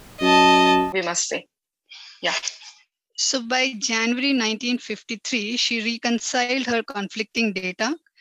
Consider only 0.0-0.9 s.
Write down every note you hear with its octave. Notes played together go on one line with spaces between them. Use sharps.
F#2 D#5 A5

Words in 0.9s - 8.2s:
We must say. Yeah. So by January 1953, she reconciled her conflicting data,